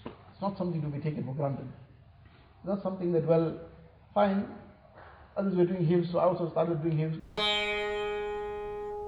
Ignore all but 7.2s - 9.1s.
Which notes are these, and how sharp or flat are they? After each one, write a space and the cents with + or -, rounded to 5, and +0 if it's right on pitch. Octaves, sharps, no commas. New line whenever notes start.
G#3 +0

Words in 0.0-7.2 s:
It's not something to be taken for granted. It's not something that, well, fine, Others were doing hifz, so I also started doing hifz.